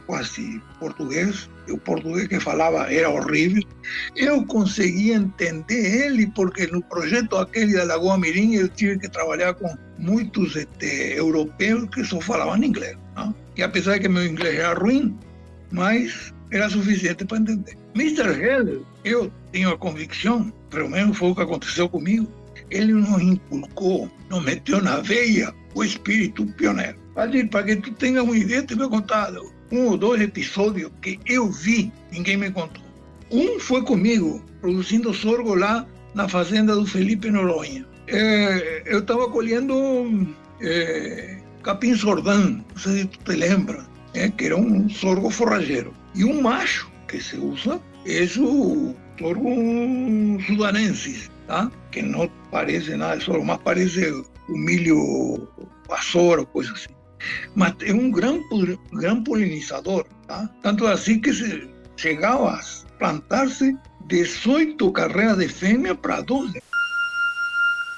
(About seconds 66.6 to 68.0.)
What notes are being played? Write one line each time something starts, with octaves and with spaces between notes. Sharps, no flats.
F6